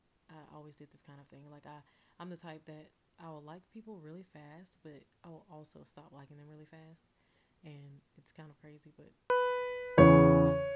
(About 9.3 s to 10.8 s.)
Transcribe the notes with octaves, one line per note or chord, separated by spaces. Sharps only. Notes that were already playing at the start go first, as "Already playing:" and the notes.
Already playing: B4
E2 C#3 E3 C#5